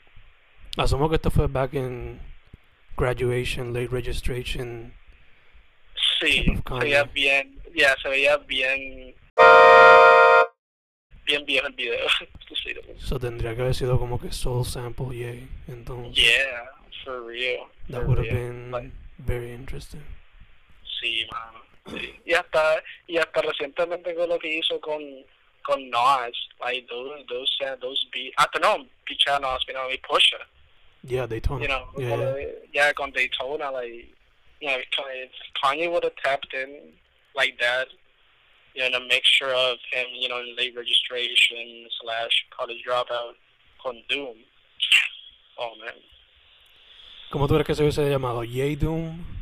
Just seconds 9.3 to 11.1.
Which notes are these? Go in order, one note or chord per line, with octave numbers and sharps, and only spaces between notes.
A#4 C5 D#5 F5 D6